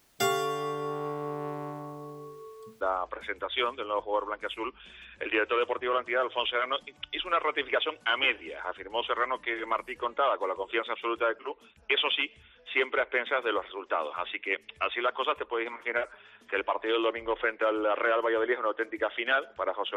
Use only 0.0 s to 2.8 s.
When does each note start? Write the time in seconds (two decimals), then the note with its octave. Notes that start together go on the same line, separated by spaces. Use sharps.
0.20 D3 G4 A4 F5 C#6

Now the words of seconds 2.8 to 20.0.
la presentación del nuevo jugador blanqueazul, el director deportivo de la entidad, Alfonso Serrano, hizo una ratificación a media. Afirmó Serrano que Martí contaba con la confianza absoluta del club, eso sí, siempre a expensas de los resultados. Así que así las cosas te puedes imaginar que el partido del domingo frente al Real Valladolid es una auténtica final para José